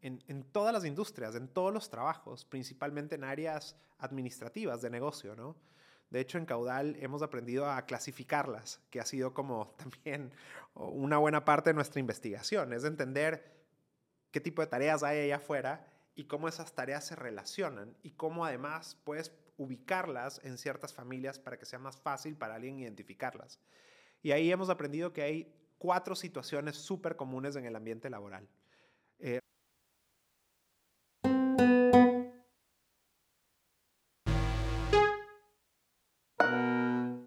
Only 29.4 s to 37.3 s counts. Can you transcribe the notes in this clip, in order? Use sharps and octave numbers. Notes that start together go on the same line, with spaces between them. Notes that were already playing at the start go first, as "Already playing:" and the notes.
C4
B3
B3
G#1 A2 D#3
G#4
B2 A#4 F#5